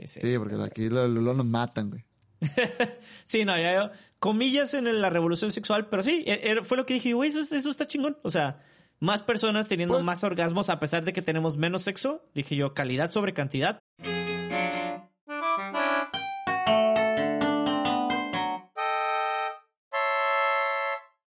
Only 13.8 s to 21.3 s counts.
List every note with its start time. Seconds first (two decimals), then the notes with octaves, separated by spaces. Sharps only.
14.01 F2 G#4
14.50 F#3 D4 F4
15.29 D4
15.41 E4 D6
15.58 G3
15.74 C#4 D4 E4
16.14 G5
16.47 F#4
16.67 A3
16.96 A4
17.17 D3
17.41 D4
17.66 C4
17.85 B3
18.10 C5
18.33 F#3
18.77 A4 D#5 G5
19.93 C#5 E5 A5 C6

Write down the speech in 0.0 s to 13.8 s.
sí. Sí, porque aquí lo, lo- lo nos matan, güey. Sí, no, ya, ya, comillas en la revolución sexual, pero sí, e- era- fue lo que dije, güey, eso, es- eso está chingón. O sea, más personas teniendo Pues- más orgasmos a pesar de que tenemos menos sexo. Dije yo, calidad sobre cantidad,